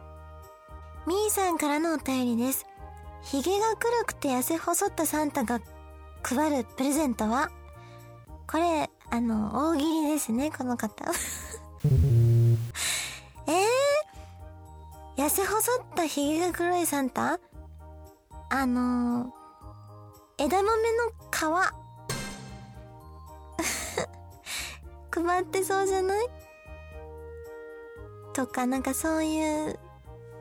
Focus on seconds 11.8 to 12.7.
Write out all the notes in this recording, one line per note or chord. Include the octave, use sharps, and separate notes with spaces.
D3
C3
E2
C#3
A#2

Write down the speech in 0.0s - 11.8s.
みーさんからのお便りです。髭が黒くて痩せ細ったサンタが配るプレゼントは？これ、あの、大喜利ですね、この方。